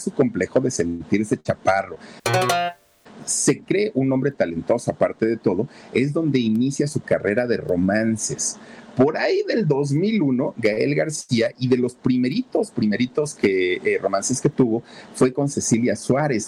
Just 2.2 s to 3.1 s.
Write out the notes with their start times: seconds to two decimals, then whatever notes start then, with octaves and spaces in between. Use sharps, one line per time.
2.26 A#2
2.34 F#3
2.42 B2
2.49 F3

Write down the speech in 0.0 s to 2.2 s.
su complejo de sentirse chaparro,